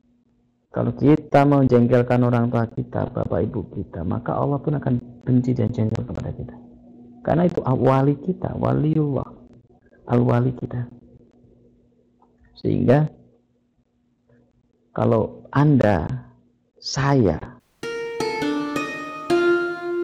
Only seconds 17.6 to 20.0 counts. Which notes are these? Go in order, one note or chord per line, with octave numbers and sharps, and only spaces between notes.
A#4
A4
D4
D#5
F4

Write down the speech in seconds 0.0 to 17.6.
Kalau kita mau jengkelkan orang tua kita bapak ibu kita maka Allah pun akan benci dan jengkel kepada kita. Karena itu wali kita waliullah al-wali kita sehingga kalau anda saya